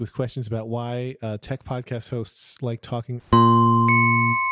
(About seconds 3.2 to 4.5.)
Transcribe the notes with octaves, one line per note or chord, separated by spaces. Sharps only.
A#2 C6
C#7